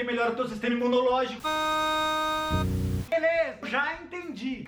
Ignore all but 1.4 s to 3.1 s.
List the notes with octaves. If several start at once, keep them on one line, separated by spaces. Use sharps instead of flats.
D#4 D#6
E1 B1 F#2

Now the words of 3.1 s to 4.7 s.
Beleza, já entendi.